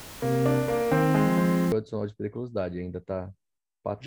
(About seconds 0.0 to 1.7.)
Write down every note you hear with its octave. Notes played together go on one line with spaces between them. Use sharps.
C3 A#3
D4
A#3
D#3 C4
G#3
F3
C4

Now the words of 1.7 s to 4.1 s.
o adicional de periculosidade, ainda está patente.